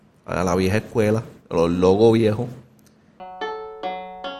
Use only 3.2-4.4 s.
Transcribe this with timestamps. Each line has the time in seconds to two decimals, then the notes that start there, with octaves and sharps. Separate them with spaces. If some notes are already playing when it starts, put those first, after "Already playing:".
Already playing: F#3
3.41 A4
3.83 F#3
4.24 C#4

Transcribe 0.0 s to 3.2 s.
a la vieja escuela, los logos viejos,